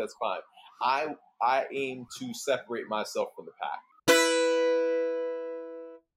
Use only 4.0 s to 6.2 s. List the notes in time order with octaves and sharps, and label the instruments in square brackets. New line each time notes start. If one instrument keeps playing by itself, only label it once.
[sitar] E4 B4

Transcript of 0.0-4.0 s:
That's fine. I I aim to separate myself from the pack.